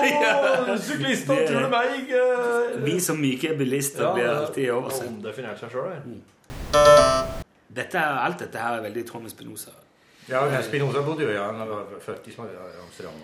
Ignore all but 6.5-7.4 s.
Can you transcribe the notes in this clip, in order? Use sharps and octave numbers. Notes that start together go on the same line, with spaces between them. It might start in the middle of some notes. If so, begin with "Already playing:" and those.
D3
D3
C3